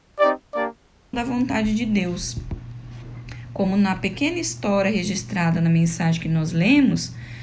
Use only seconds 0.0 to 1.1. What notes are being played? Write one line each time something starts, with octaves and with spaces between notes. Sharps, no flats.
C4 D#4 G4 D5
A#3 D4 G4 D5